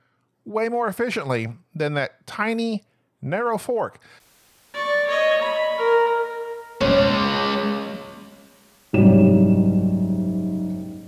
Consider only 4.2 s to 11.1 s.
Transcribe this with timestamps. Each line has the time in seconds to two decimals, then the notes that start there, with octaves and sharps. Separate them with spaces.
4.74 D5 C#6
5.07 C#5 D#5
5.41 B5
5.78 A#4
6.81 G#3 C#4 C#5
8.93 F#1 C2 G#2 G3 C#5 E7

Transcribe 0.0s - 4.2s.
way more efficiently than that tiny, narrow fork.